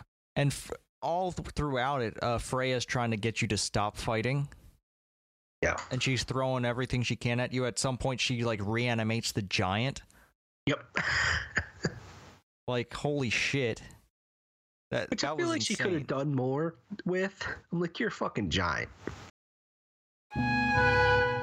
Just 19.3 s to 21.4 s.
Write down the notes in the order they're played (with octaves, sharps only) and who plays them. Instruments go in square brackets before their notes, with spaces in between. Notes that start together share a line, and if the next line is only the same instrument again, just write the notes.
[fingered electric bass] D2 B2 B3 [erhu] G#5
[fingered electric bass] C#2 G#2 B2 [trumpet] B4